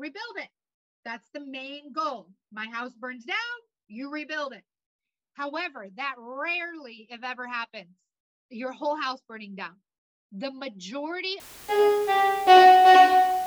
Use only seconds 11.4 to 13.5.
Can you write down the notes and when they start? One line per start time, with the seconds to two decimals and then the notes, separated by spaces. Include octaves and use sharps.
11.69 G#4
12.08 G4
12.47 F#4
12.85 F#4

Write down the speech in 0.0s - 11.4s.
rebuild it. That's the main goal. My house burns down, you rebuild it. However, that rarely, if ever, happens. Your whole house burning down. The majority